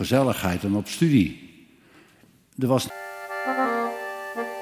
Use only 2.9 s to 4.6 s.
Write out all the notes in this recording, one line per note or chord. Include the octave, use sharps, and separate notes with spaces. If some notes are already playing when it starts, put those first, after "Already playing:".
Already playing: G4 D5 F5 A5
G4 D5 F5 A5
C4
C4
A#3
G4 D5 A5
A#3 G4 D5 A5